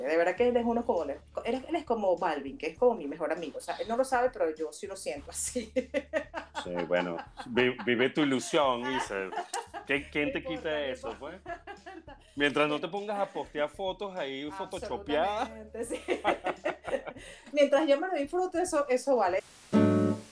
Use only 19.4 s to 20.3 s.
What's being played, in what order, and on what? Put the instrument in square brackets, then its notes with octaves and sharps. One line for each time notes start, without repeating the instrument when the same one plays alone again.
[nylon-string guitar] G#2 F#3 A3 D4